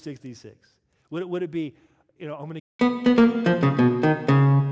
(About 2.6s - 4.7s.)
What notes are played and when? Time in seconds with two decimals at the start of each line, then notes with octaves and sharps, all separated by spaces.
2.81 B3
3.06 B3
3.18 A#3
3.46 F3
3.63 C#3
3.79 B2
4.03 D#3
4.28 C#3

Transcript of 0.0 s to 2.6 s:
66? Would it, would it be, you know, I'm going to